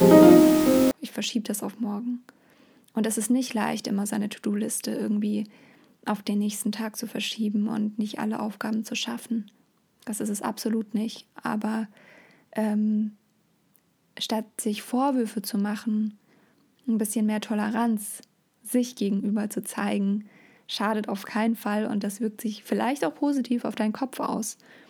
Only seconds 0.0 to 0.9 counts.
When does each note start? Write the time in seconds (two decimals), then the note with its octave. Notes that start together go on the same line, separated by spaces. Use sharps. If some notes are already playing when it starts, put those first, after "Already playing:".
Already playing: F3 G3 G#3 C4
0.11 D#4
0.22 F4
0.29 D#4
0.66 C4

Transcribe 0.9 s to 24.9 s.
Ich verschiebe das auf morgen. Und es ist nicht leicht, immer seine To-Do-Liste irgendwie auf den nächsten Tag zu verschieben und nicht alle Aufgaben zu schaffen. Das ist es absolut nicht. Aber ähm, statt sich Vorwürfe zu machen, ein bisschen mehr Toleranz sich gegenüber zu zeigen, schadet auf keinen Fall und das wirkt sich vielleicht auch positiv auf deinen Kopf aus.